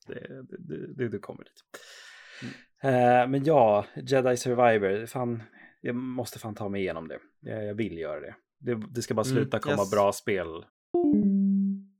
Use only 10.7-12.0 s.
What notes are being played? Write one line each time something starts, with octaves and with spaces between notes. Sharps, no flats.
F4
D4
G#3
G3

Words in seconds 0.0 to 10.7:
Det, det, det, kommer dit. Eh, men ja, Jedi Survivor, fan, jag måste fan ta mig igenom det. Jag, jag vill göra det. det. Det ska bara Mm, sluta komma yes. bra spel